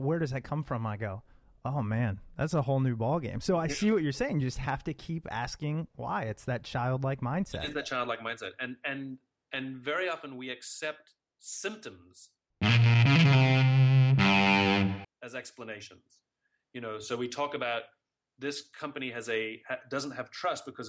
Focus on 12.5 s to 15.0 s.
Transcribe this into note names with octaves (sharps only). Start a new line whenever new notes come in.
G#2
A#2
C#3
E3
C#3
C3
G2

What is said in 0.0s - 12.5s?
where does that come from? I go, oh man, that's a whole new ball game. So I see what you're saying. You just have to keep asking why. It's that childlike mindset. It is that childlike mindset, and and and very often we accept symptoms